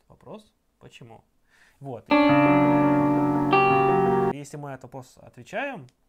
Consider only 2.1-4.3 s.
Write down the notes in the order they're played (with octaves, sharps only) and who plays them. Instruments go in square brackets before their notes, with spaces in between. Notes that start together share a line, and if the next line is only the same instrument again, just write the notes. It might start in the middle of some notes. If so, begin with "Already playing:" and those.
[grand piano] C#4 [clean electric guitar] D4
[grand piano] C#3
F#3
A#3
C#4
C#3
F#3
A#3
[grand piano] C#4 [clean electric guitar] G4
[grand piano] C#3
F#3
A#3